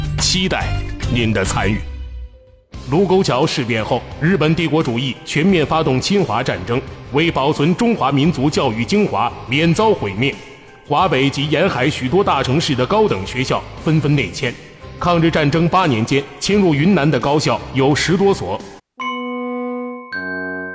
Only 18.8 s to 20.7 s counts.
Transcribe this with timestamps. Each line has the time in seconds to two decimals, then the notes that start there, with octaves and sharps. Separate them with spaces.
19.00 B3 C6 C#7
20.13 F#2 G6